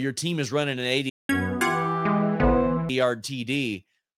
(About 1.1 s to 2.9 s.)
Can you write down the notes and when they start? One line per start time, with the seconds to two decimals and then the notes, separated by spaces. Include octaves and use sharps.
1.29 F#2 B3 C#4 G#6
1.61 E3 F4 G4 F#5 G#6
2.05 G#3
2.40 A1 D3 B3 C5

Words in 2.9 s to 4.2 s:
yard TD,